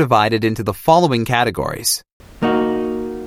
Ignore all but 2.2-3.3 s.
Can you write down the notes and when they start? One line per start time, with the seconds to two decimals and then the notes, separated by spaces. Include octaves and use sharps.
2.43 A#3 D#4 F#4